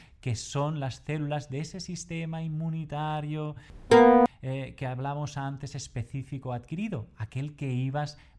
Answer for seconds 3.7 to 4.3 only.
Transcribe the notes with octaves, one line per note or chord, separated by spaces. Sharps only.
A#3 B3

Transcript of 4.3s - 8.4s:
eh, que hablamos antes específico adquirido, aquel que, ibas,